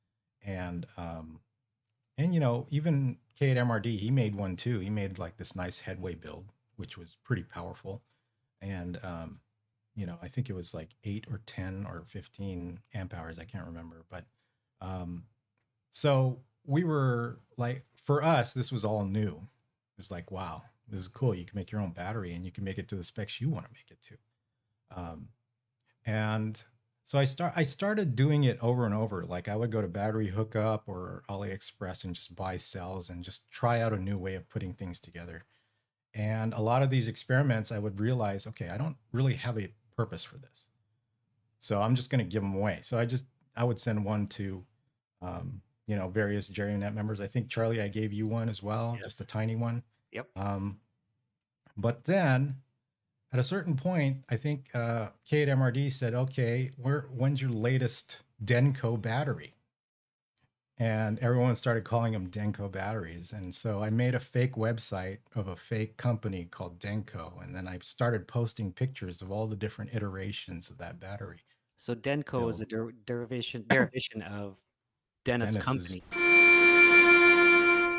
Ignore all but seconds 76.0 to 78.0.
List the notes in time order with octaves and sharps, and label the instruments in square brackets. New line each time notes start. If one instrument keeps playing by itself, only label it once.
[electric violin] F4 D7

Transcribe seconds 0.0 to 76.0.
and um, and you know even K8MRD he made one too. He made like this nice headway build, which was pretty powerful and um, you know, I think it was like eight or ten or fifteen amp hours. I can't remember, but um, so we were like, for us, this was all new. It's like, wow, this is cool. You can make your own battery, and you can make it to the specs you want to make it to. Um, and so I start, I started doing it over and over. Like I would go to Battery Hookup or AliExpress and just buy cells and just try out a new way of putting things together. And a lot of these experiments, I would realize, okay, I don't really have a purpose for this. So I'm just going to give them away. So I just, I would send one to, um, you know, various Jerry Net members. I think Charlie, I gave you one as well, Yes. just a tiny one. Yep. Um, but then at a certain point, I think uh, K8MRD said, okay, where, when's your latest Denko battery? And everyone started calling them Denko batteries. And so I made a fake website of a fake company called Denko. And then I started posting pictures of all the different iterations of that battery. So Denko is a der- derivation derivation of Dennis Dennis's Company.